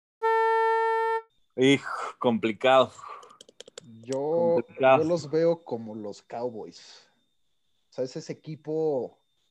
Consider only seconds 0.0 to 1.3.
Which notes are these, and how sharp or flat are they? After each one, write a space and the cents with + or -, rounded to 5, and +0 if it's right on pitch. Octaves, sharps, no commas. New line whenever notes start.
A4 +40